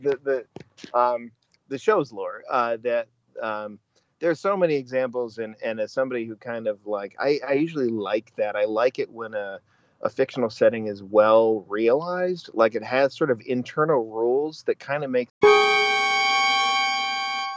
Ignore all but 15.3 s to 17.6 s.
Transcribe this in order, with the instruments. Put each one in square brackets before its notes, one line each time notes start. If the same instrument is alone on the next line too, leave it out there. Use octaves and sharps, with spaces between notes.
[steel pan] G#4 [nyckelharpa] G5 C#6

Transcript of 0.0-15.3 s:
the the um the show's lore. Uh, that um there's so many examples and and as somebody who kind of like I, I usually like that. I like it when a, a fictional setting is well realized like it has sort of internal rules that kind of make